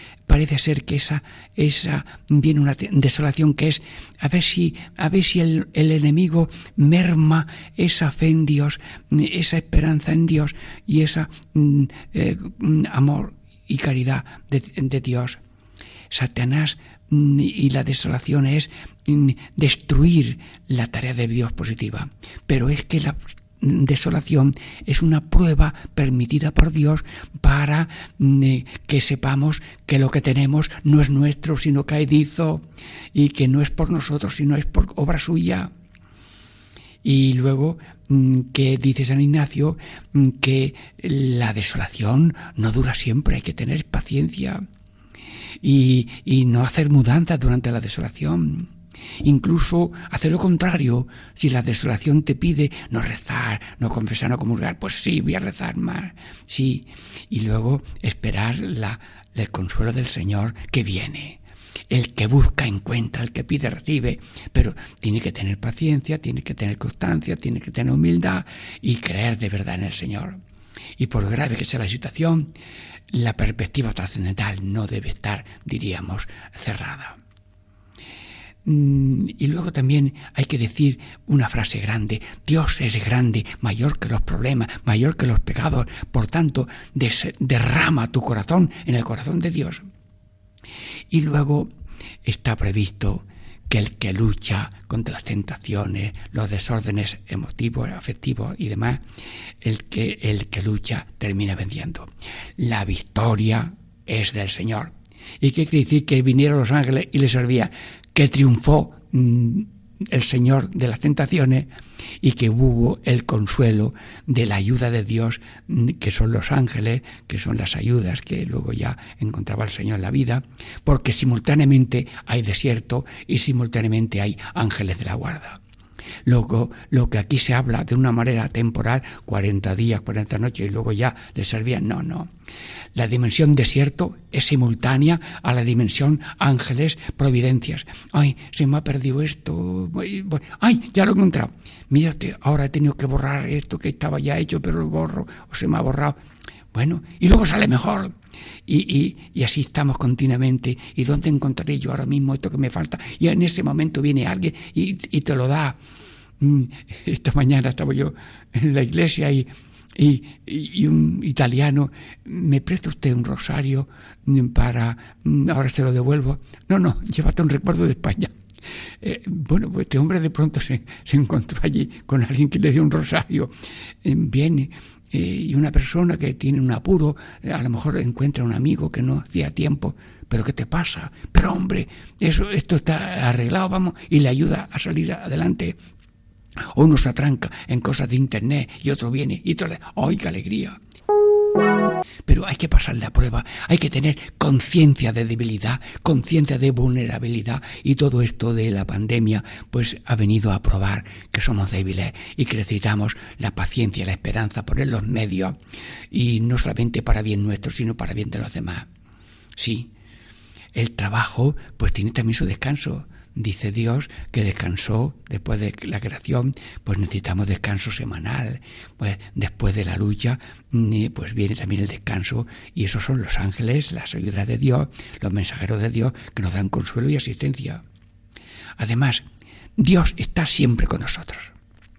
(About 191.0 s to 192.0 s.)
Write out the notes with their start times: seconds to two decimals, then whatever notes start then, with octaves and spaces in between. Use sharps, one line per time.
191.09 G#4
191.55 E3 G#3 F#4